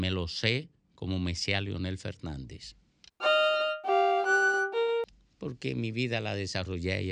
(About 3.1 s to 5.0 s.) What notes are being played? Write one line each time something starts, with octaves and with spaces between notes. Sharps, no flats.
D#5 F6
G4 F5
G4 F#6
A#4